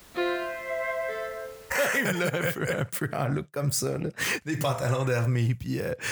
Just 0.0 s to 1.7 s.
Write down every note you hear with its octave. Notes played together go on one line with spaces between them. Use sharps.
F4 C5 E5
A4